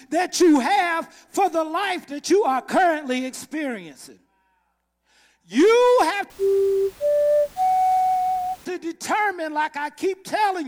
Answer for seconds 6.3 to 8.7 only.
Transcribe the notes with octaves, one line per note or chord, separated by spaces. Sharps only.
G4
D5
F#5